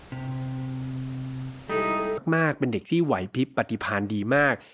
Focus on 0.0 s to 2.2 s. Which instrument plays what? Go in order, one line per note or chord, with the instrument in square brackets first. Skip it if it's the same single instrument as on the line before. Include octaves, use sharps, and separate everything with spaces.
[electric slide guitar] C3
[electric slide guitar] G3 G#3 E4 [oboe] D#4 [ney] A4